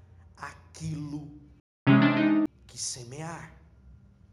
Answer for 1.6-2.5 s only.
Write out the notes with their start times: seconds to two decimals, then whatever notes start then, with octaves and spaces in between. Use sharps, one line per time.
1.87 C3 E3 G#3 C#4
2.02 D4
2.17 D#4